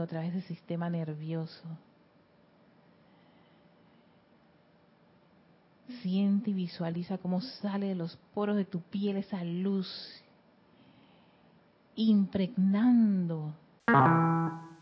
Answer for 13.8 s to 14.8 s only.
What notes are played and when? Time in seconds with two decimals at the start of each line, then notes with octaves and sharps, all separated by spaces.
13.88 A#3
13.94 C#3
14.00 C3
14.06 E3